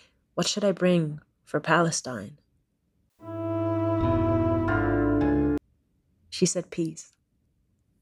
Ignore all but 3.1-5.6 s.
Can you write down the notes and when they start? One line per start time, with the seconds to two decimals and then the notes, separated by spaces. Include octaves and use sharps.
3.23 G#2 E4
4.00 F1 B2
4.68 G#1 D3 D4 F4
5.21 C#2 G#5